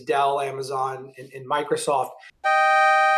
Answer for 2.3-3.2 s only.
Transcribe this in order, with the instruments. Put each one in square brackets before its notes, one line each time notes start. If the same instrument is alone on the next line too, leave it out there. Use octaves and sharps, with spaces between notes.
[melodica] D#5 G5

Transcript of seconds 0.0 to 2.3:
Dell, Amazon, and, and Microsoft,